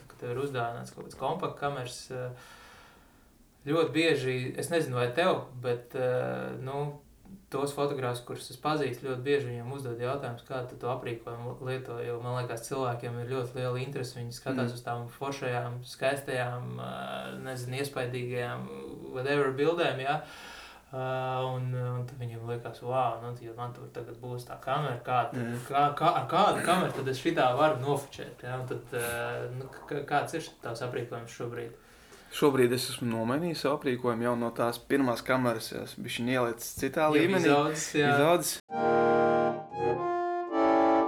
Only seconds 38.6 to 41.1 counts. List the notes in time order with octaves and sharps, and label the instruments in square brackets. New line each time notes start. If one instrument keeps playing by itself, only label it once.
[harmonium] A#2 D#3 G#3 A#3 A#4 G5
F2 B2 D#3 F3 G#5
F4
C#4 E4 G4 A4 D5